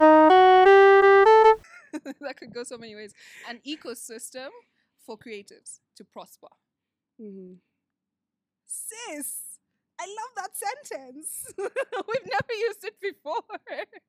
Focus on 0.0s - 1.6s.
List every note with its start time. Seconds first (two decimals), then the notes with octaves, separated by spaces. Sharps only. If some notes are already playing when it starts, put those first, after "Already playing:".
Already playing: D#4
0.30 F#4
0.66 G4
1.02 G4
1.26 A4
1.44 A4